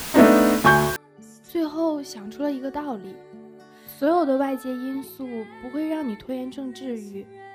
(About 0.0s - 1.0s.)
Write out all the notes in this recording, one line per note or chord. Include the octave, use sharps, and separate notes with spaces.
A3 B3 D4 D#4
D2 G#5 C#6 G6